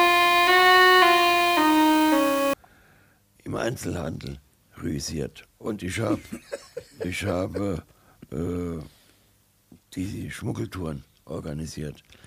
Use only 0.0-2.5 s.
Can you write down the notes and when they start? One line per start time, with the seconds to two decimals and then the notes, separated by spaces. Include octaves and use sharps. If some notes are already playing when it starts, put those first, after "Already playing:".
Already playing: F4
0.47 F#4
1.02 F4
1.56 D#4
2.11 C#4